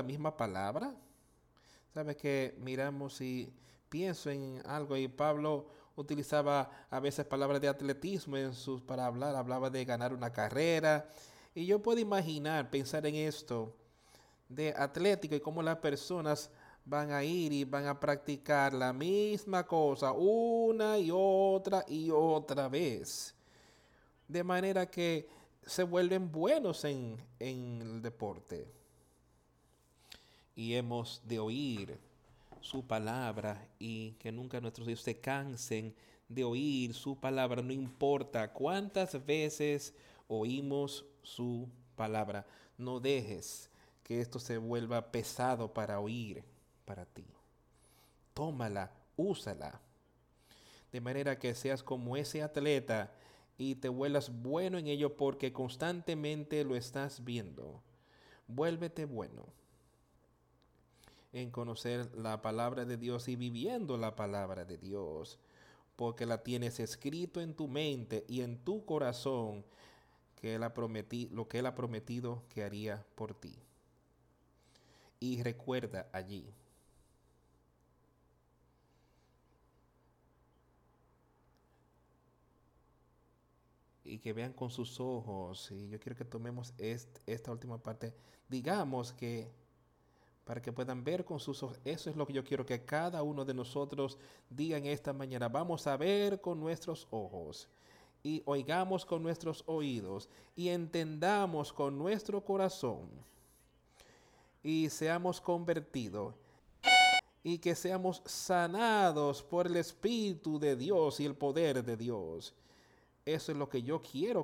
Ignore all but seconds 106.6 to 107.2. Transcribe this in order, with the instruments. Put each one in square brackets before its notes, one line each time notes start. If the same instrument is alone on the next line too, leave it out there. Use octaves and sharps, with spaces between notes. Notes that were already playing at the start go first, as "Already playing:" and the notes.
[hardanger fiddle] F#5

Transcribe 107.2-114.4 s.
y que seamos sanados por el Espíritu de Dios y el poder de Dios. Eso es lo que yo quiero